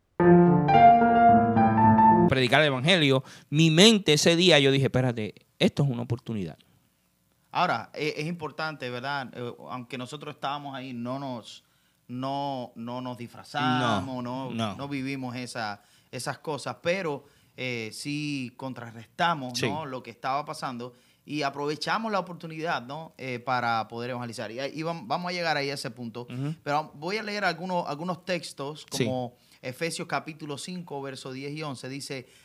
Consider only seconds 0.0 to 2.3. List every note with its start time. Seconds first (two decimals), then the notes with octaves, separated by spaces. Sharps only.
0.20 F3
0.47 D3
0.68 G5
0.74 A#3 F5
1.01 A#3
1.15 F5
1.29 A2
1.56 A2 G5
1.77 A5
1.84 A2
1.98 A5
2.11 F3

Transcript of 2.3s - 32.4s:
Predicar el Evangelio. Mi mente ese día yo dije, espérate, esto es una oportunidad. Ahora, e, es, importante, ¿verdad? Eh, aunque nosotros estábamos ahí, no nos, no, no nos disfrazamos, no, no, vivimos esa, esas cosas, pero eh, sí contrarrestamos lo que estaba pasando y aprovechamos la oportunidad ¿no? Eh, para poder evangelizar. Y, vamos a llegar ahí a ese punto. Pero voy a leer algunos, algunos textos, como Efesios capítulo 5, verso 10 y 11. Dice,